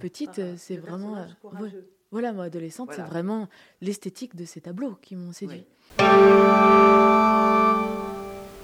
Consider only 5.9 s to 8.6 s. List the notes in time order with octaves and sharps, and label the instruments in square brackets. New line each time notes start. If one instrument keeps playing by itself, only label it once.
[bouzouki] G3 [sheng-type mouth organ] A3 D6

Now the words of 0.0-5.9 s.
petite, euh, c'est vraiment. courageux. ouais. Voilà, moi, adolescente, Voilà. c'est vraiment l'esthétique de ces tableaux qui m'ont séduit.